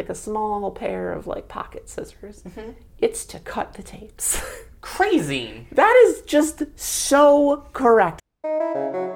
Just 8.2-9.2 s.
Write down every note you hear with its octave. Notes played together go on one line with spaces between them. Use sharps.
D#4
E4
C#3
F#3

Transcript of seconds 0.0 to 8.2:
like a small pair of like pocket scissors, Mm-hmm. it's to cut the tapes. Crazy. that is just so correct.